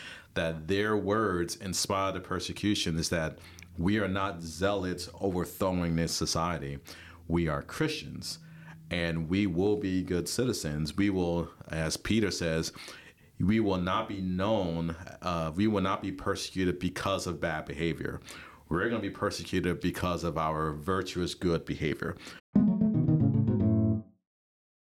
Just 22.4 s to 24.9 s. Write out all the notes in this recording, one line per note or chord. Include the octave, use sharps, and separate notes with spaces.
G#3 B3
F#3 A3
F#3 A3
B2 D#3
C#3
B2 D#3
A2 C#3
A2 C#3
G#2 B2
F#2 A2